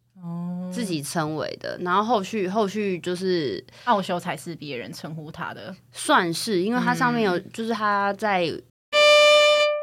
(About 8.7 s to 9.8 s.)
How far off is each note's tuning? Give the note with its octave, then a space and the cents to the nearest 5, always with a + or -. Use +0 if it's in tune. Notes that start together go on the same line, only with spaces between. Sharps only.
D5 +20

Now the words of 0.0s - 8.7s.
哦，自己称为的，然后后续后续就是奥修才是别人称呼他的，算是因为他上面有、嗯、就是他在